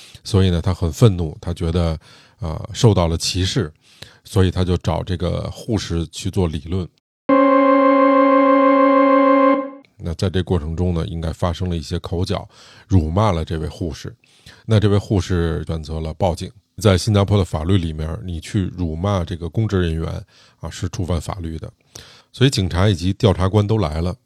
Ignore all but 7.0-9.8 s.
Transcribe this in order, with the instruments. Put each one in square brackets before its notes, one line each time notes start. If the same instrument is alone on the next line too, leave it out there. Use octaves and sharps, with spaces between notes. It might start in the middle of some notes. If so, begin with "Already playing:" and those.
[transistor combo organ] C#4 C5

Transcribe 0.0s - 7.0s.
所以呢，他很愤怒，他觉得啊受到了歧视，所以他就找这个护士去做理论。